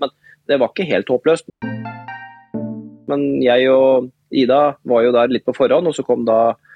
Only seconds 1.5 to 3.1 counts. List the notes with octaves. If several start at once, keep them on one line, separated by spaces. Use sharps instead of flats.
A#2 A3 C4 G5 A#5
F5 A5
G5 A#5
A#2 A3 D4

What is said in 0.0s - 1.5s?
Men det var ikke helt håpløst.